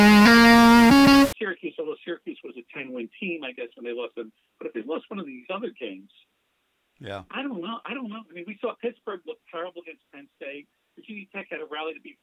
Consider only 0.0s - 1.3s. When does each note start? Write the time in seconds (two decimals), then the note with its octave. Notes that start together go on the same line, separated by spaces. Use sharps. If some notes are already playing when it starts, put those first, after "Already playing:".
Already playing: G#3
0.25 A#3
0.91 C#4
1.07 C#4